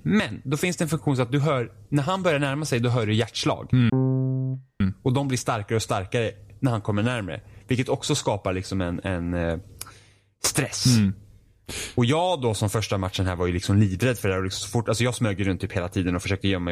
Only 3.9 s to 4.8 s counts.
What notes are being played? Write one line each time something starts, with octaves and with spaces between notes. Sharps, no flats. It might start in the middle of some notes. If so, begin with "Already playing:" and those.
C3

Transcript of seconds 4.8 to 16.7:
Och de blir starkare och starkare när han kommer närmare. Vilket också skapar liksom en, en eh, stress. Och jag då som första matchen här var ju liksom livrädd för det här. Och liksom så fort, alltså jag smög runt typ hela tiden och försökte gömma mig